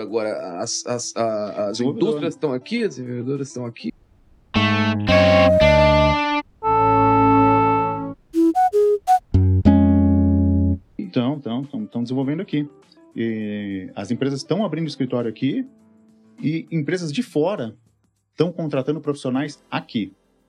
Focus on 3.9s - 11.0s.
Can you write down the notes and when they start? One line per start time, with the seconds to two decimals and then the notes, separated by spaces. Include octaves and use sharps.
4.56 G#2 A3
5.09 F#2 C4 C#5 D#5
5.61 D2 D4
6.64 A1 C#4 A4
8.35 E4
8.55 F#5
8.73 G#4
9.08 F#5
9.34 F#2
9.65 F2 G#3 C#4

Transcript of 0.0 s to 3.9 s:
Agora, as, as, as Desenvolvedor. indústrias estão aqui, as desenvolvedoras estão aqui.